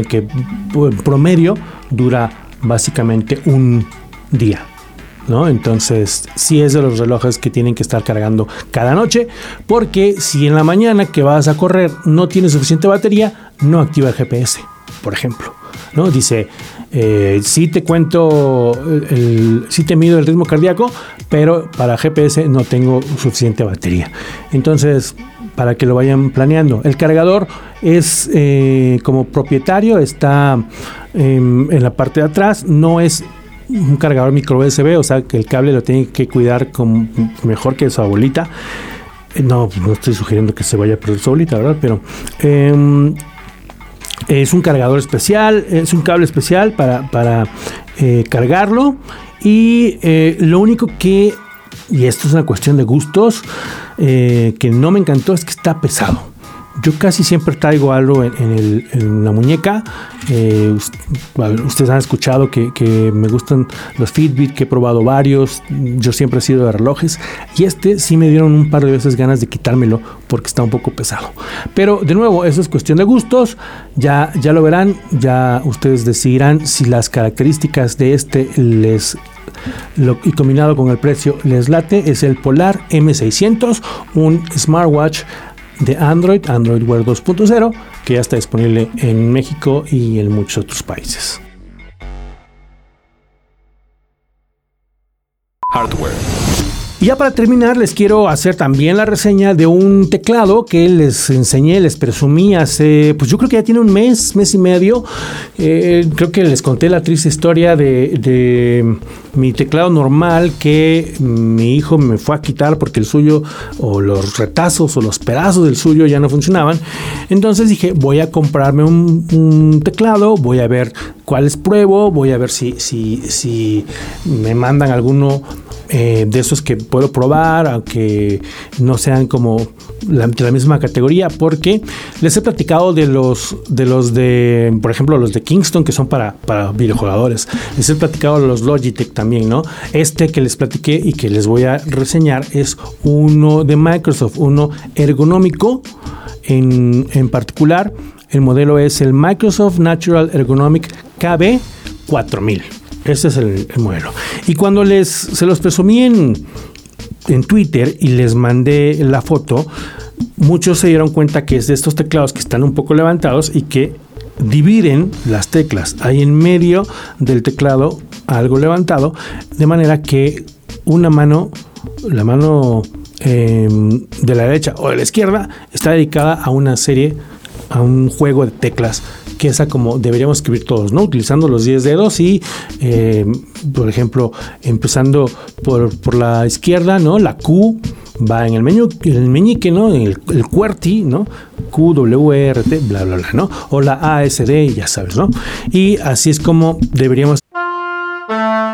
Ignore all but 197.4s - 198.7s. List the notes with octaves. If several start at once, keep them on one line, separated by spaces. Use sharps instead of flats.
F4
A3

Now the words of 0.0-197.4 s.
en que en promedio dura básicamente un día. ¿No? Entonces, sí es de los relojes que tienen que estar cargando cada noche, porque si en la mañana que vas a correr no tienes suficiente batería, no activa el GPS, por ejemplo. ¿no? Dice, eh, sí te cuento, el, sí te mido el ritmo cardíaco, pero para GPS no tengo suficiente batería. Entonces, para que lo vayan planeando. El cargador es eh, como propietario, está em, en la parte de atrás. No es un cargador micro USB, o sea que el cable lo tiene que cuidar con, mejor que su abuelita. Eh, no, no estoy sugiriendo que se vaya a perder su abuelita, ¿verdad? Pero em, es un cargador especial, es un cable especial para, eh, cargarlo. Y eh, lo único que, y esto es una cuestión de gustos, que no me encantó es que está pesado yo casi siempre traigo algo en, la muñeca. Eh, ustedes han escuchado que, me gustan los Fitbit, que he probado varios. Yo siempre he sido de relojes. Y este sí me dieron un par de veces ganas de quitármelo porque está un poco pesado. Pero de nuevo, eso es cuestión de gustos. Ya, ya lo verán. Ya ustedes decidirán si las características de este les y combinado con el precio les late es el Polar M600, un smartwatch de Android, Android Wear 2.0, que ya está disponible en México y en muchos otros países. Hardware. Y ya para terminar, les quiero hacer también la reseña de un teclado que les enseñé, les presumí hace, pues yo creo que ya tiene un mes, mes y medio. Eh, creo que les conté la triste historia de, mi teclado normal que mi hijo me fue a quitar porque el suyo, o los retazos o los pedazos del suyo ya no funcionaban. Entonces dije, voy a comprarme un, teclado, voy a ver cuáles pruebo, voy a ver si, si, si me mandan alguno eh, de esos que puedo probar, aunque no sean como la, de la misma categoría, porque les he platicado de los de los de, por ejemplo, los de Kingston, que son para, para. Les he platicado de los Logitech también, ¿no? Este que les platiqué y que les voy a reseñar es uno de Microsoft, uno ergonómico en, en particular. El modelo es el Microsoft Natural Ergonomic KB 4000. Ese es el, modelo. Y cuando les se los presumí en, en Twitter y les mandé la foto, muchos se dieron cuenta que es de estos teclados que están un poco levantados y que dividen las teclas. Hay en medio del teclado algo levantado, de manera que una mano, la mano em, de la derecha o de la izquierda, está dedicada a una serie, a un juego de teclas que esa como deberíamos escribir todos, ¿no? Utilizando los 10 dedos y, eh, por ejemplo, empezando por, por, la izquierda, ¿no? La Q va en el menú, el meñique, ¿no? El, el QWERTY, ¿no? Q, W, e bla, bla, bla, ¿no? O la A, S, D, ya sabes, ¿no? Y así es como deberíamos